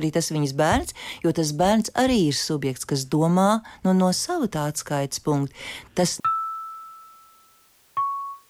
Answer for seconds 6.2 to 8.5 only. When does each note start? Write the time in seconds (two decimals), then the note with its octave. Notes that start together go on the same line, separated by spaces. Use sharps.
6.25 E6
7.97 C#6